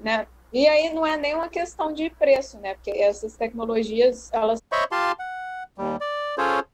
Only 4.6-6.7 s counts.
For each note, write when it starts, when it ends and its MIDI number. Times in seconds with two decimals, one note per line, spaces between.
4.72 4.84 72
4.72 4.84 73
4.72 4.84 75
4.72 4.84 76
4.72 4.84 83
4.72 4.84 85
4.92 5.12 65
4.92 5.12 67
4.92 5.12 77
4.92 5.12 81
4.92 5.12 84
5.19 5.63 78
5.78 5.96 39
5.78 5.96 55
6.01 6.35 74
6.38 6.60 61
6.38 6.60 65
6.38 6.60 68
6.38 6.60 69
6.38 6.60 72
6.38 6.60 73